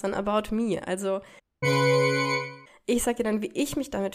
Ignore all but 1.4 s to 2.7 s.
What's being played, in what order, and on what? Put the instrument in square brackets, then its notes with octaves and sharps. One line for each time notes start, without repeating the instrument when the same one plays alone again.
[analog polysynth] C#3 B4 C6 C#7 D7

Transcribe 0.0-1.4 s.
dann about me. Also